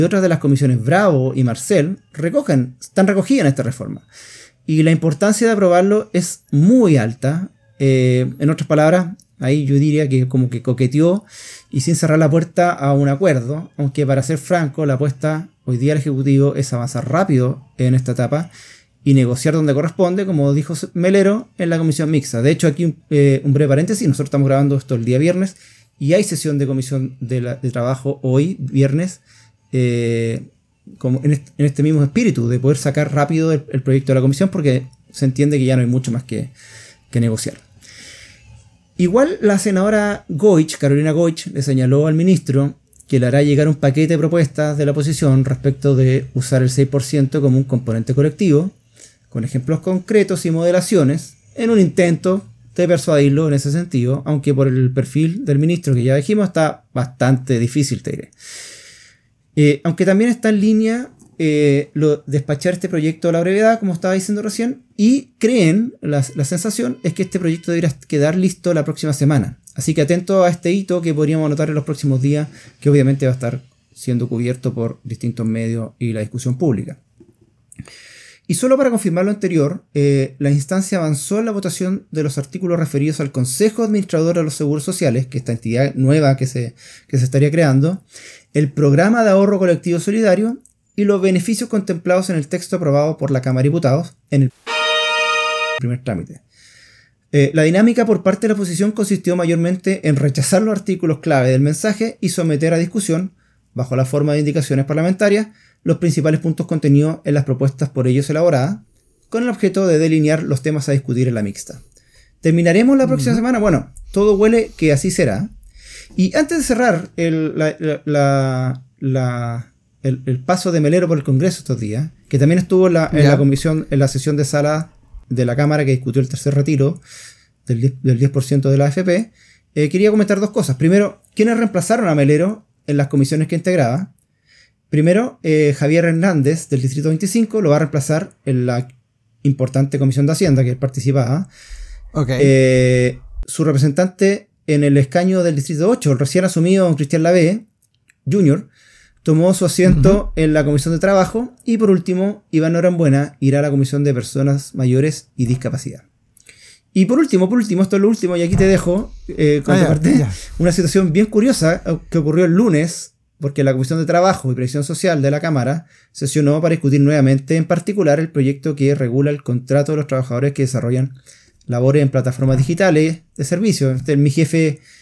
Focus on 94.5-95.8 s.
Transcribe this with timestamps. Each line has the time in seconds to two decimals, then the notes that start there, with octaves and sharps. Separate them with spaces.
94.67 A#4 D#5 D#6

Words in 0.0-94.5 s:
otras de las comisiones Bravo y Marcel recogen, están recogidas en esta reforma. Y la importancia de aprobarlo es muy alta. Eh, en otras palabras, ahí yo diría que como que coqueteó y sin cerrar la puerta a un acuerdo, aunque para ser franco, la apuesta hoy día del Ejecutivo es avanzar rápido en esta etapa y negociar donde corresponde, como dijo Melero, en la comisión mixta. De hecho, aquí un, eh, breve paréntesis, nosotros estamos grabando esto el día viernes y hay sesión de comisión de, trabajo hoy, viernes, eh, como en, este, mismo espíritu, de poder sacar rápido el, proyecto de la comisión porque se entiende que ya no hay mucho más que negociar. Igual la senadora Goich, Carolina Goich, le señaló al ministro que le hará llegar un paquete de propuestas de la oposición respecto de usar el 6% como un componente colectivo, con ejemplos concretos y modelaciones, en un intento de persuadirlo en ese sentido, aunque por el perfil del ministro que ya dijimos está bastante difícil, te diré. Eh, aunque también está en línea eh, lo, despachar este proyecto a la brevedad, como estaba diciendo recién, y creen, la, sensación es que este proyecto debería quedar listo la próxima semana. Así que atento a este hito que podríamos anotar en los próximos días, que obviamente va a estar siendo cubierto por distintos medios y la discusión pública. Y solo para confirmar lo anterior, eh, la instancia avanzó en la votación de los artículos referidos al Consejo Administrador de los Seguros Sociales, que es esta entidad nueva que se, que se estaría creando, el Programa de Ahorro Colectivo Solidario y los beneficios contemplados en el texto aprobado por la Cámara de Diputados en el